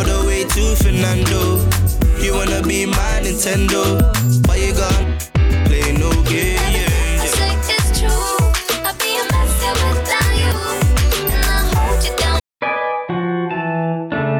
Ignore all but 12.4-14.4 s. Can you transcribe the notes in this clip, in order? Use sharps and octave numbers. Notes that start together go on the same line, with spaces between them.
B4 D5 D#5 G#5
F3 F#4
E3 A5
C#3 A3 D4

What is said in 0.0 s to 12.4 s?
the way to Fernando. You wanna be my Nintendo, but you gone